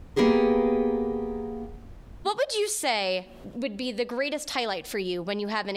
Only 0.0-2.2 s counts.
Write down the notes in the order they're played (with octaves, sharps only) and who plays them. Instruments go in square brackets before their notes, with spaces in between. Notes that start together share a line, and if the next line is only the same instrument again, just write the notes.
[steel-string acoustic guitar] A#3 B3 G4 G#4 A#4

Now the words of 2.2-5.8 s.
what would you say would be the greatest highlight for you when you have an